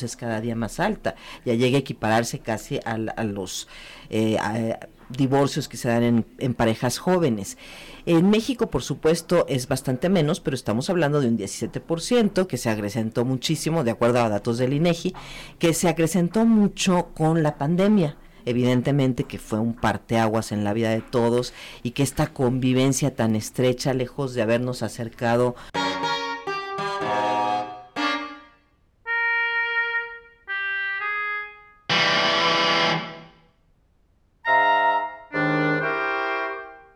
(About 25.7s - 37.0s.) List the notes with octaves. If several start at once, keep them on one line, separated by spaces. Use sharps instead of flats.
F#2 C#4 A#4
C#4 A#4
G4
G3
G#2 B2
A#3 C#4 D4
A#4
G4
G#4
E3 G3
G#2 E5 F5 A#5
D#2 G#2 D#3 D4
E4 G4 A#4 C5 G5 C#6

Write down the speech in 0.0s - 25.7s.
es cada día más alta. Ya llega a equipararse casi a, los eh, divorcios que se dan en, en, parejas jóvenes. En México, por supuesto, es bastante menos, pero estamos hablando de un 17% que se acrecentó muchísimo, de acuerdo a datos del INEGI, que se acrecentó mucho con la pandemia evidentemente que fue un parteaguas en la vida de todos y que esta convivencia tan estrecha, lejos de habernos acercado,